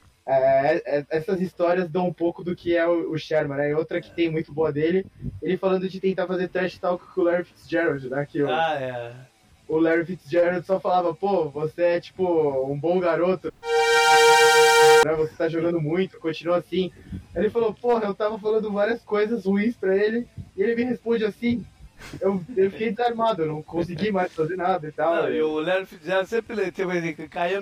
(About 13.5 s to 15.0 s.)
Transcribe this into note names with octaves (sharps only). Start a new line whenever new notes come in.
A#4 G5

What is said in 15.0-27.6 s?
né? Você tá jogando muito, continua assim. Ele falou, porra, eu tava falando várias coisas ruins pra ele, e ele me responde assim, eu, eu fiquei desarmado, eu não consegui mais fazer nada e tal. Não, e o Léo Fitzgerald sempre tipo, assim, caía